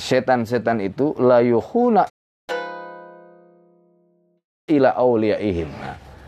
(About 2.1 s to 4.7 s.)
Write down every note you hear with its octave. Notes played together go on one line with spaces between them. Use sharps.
F3 G#3 D#4 B4